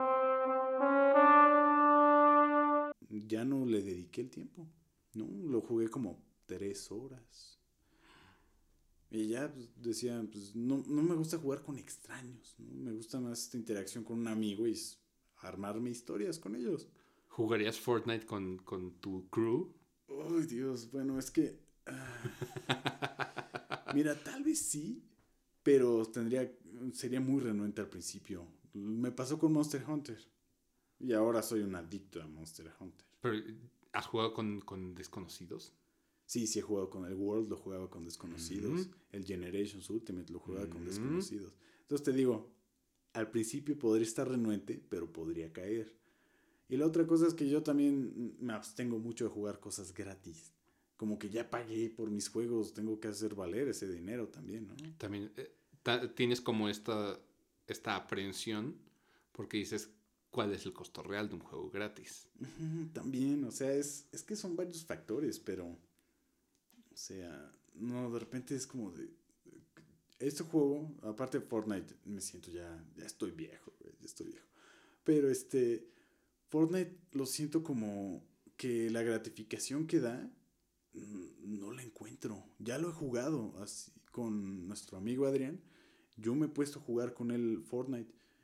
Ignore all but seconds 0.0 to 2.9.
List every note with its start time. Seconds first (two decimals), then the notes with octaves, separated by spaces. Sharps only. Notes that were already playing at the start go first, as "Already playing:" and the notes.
Already playing: C4
0.47 C4
0.80 C#4
1.14 D4
1.47 D4